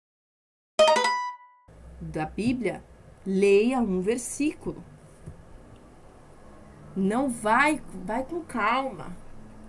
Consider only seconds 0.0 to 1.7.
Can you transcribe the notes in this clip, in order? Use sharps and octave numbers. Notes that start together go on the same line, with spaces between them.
D#5
A#5
B4
B5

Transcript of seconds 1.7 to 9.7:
da Bíblia, leia um versículo. Não vai, vai com calma.